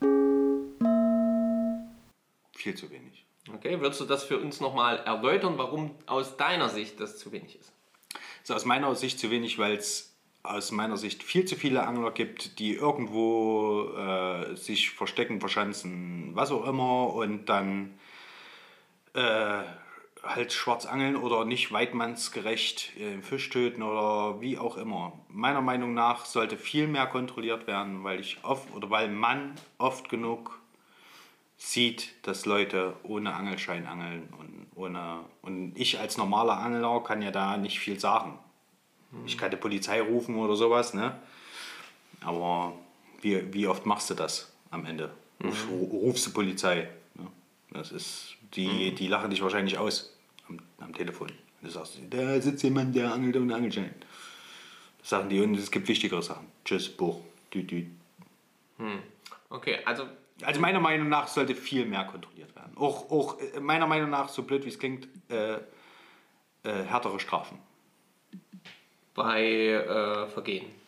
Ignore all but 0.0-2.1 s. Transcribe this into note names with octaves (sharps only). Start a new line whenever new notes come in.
C#4 G#4
A#3 E5